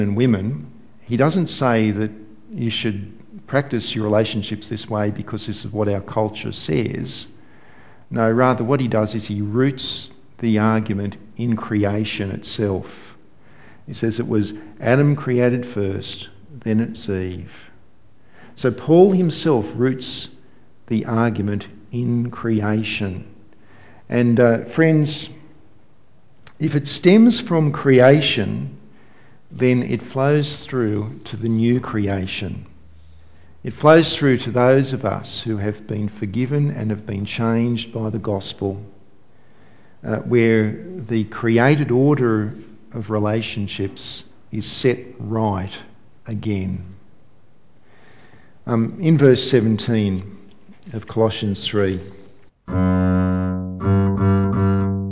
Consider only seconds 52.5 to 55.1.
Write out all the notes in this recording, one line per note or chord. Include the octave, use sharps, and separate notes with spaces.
F#2
G2
G2
G2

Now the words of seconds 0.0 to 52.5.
and women, he doesn't say that you should practice your relationships this way because this is what our culture says. No, rather, what he does is he roots the argument in creation itself. He says it was Adam created first, then it's Eve. So Paul himself roots the argument in creation. And uh, friends, if it stems from creation, then it flows through to the new creation. It flows through to those of us who have been forgiven and have been changed by the gospel, uh, where the created order of relationships is set right again. Um, in verse 17 of Colossians 3,